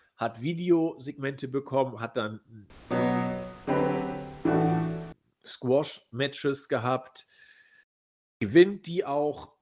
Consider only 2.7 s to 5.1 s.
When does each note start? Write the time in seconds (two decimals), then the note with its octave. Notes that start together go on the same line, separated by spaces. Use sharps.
2.90 B2 F#3 B3 F#4
3.67 D3 F#3 C4 G4 B4
4.45 A2 E3 A3 D4 F#4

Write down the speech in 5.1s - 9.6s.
Squash-Matches gehabt, gewinnt die auch.